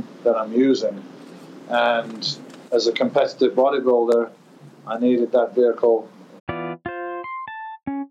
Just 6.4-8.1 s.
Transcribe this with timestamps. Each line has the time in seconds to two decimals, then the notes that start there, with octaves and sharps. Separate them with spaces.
6.49 E3 B3 F4 D5
6.86 F4 C5
7.24 C6
7.48 A5
7.87 C#4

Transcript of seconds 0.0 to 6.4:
that I'm using. And as a competitive bodybuilder, I needed that vehicle.